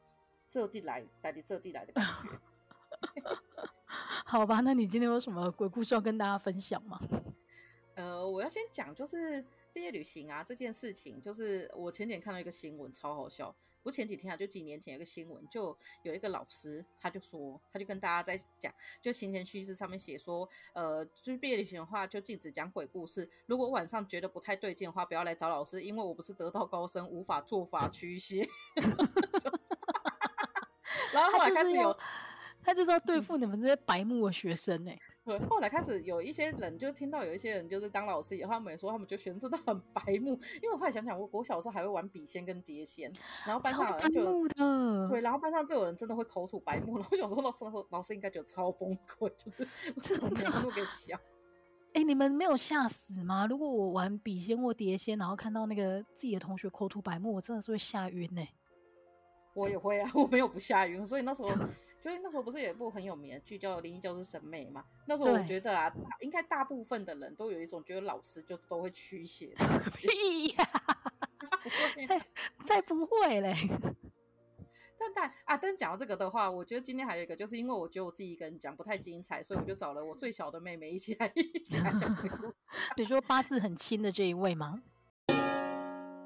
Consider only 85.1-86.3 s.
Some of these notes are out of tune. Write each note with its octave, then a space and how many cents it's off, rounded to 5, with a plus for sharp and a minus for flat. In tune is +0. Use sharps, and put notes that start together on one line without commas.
F#3 +0 C#4 +0 D#5 -40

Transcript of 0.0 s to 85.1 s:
这地来带的这地来的感觉。好吧，那你今天有什么鬼故事要跟大家分享吗？呃，我要先讲就是毕业旅行啊这件事情，就是我前几天看到一个新闻，超好笑。不前几天啊，就几年前有个新闻，就有一个老师，他就说，他就跟大家在讲，就行前须知上面写说，呃，就是毕业旅行的话，就禁止讲鬼故事。如果晚上觉得不太对劲的话，不要来找老师，因为我不是得道高僧，无法做法驱邪。然后后来开始有。他就是要对付你们这些白目的学生哎、欸。对，后来开始有一些人就听到有一些人就是当老师以后，他们也说他们就觉得真的很白目。因为我后来想想，我我小时候还会玩笔仙跟碟仙，然后班上人就对，然后班上就有人真的会口吐白沫。然后小时候老师老师应该觉得超崩溃，就是这种程度给笑。哎、欸，你们没有吓死吗？如果我玩笔仙或碟仙，然后看到那个自己的同学口吐白沫，我真的是会吓晕哎。我也会啊， 我没有不下雨，所以那时候就是那时候不是有一部很有名的剧叫《灵异教师审美》嘛？那时候我觉得啊，应该大部分的人都有一种觉得老师就都会驱邪。屁呀、啊！才才不会嘞！但但啊，但讲到这个的话，我觉得今天还有一个，就是因为我觉得我自己一个人讲不太精彩，所以我就找了我最小的妹妹一起来一起来讲鬼故事。你说八字很轻的这一位吗？